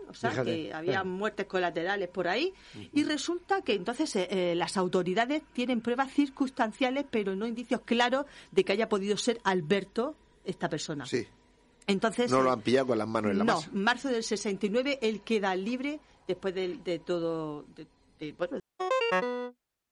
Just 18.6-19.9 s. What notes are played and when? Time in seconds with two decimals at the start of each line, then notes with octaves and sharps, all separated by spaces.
18.80 F#4
18.90 C5
19.01 A#4
19.11 F#3
19.22 B3